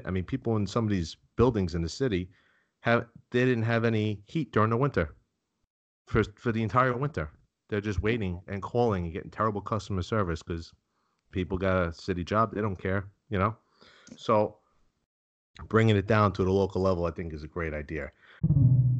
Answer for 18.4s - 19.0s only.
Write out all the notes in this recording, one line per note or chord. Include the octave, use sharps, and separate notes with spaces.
E3
D#3
C#3
B2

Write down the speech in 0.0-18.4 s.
I mean, people in some of these buildings in the city have they didn't have any heat during the winter for for the entire winter. They're just waiting and calling and getting terrible customer service because people got a city job. They don't care, you know. So bringing it down to the local level, I think, is a great idea.